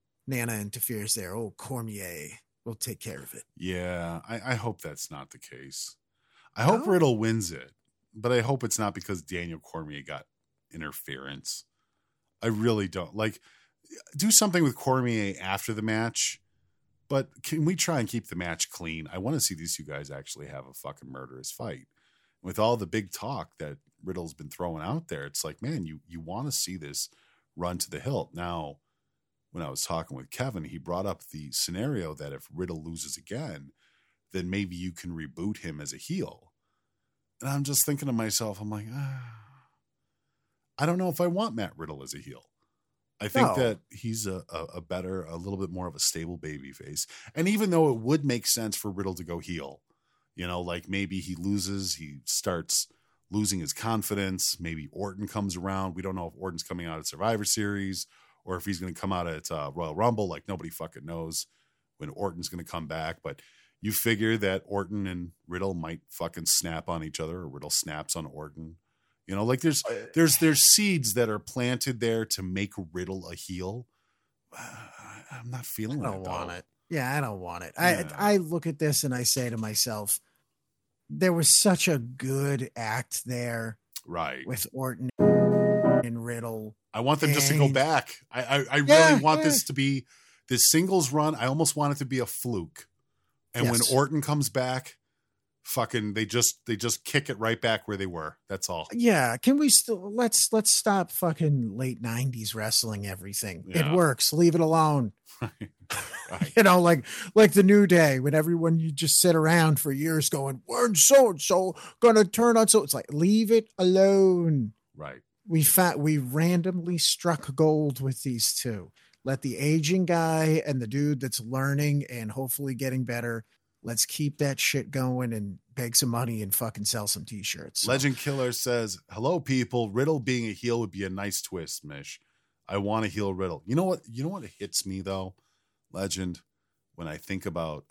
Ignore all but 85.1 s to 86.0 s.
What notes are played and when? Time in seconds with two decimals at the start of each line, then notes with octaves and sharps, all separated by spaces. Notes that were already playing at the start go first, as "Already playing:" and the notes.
85.19 C3 F3 G#3 B3 D#5
85.51 D#5
85.83 C3 E3 G3 B3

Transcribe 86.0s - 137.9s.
and Riddle. I want them just to go back. I I, I Yeah, really want yeah. this to be this singles run. I almost want it to be a fluke. And Yes. when Orton comes back, fucking they just they just kick it right back where they were. That's all. Yeah, can we still let's let's stop fucking late '90s wrestling everything. Yeah. It works. Leave it alone. you know, like like the new day when everyone you just sit around for years going, we're so and so gonna turn on?" So it's like, leave it alone. Right. We fa- we randomly struck gold with these two. Let the aging guy and the dude that's learning and hopefully getting better. Let's keep that shit going and beg some money and fucking sell some t-shirts. So- Legend Killer says, "Hello, people. Riddle being a heel would be a nice twist, Mish. I want to heel Riddle. You know what? You know what hits me though, Legend. When I think about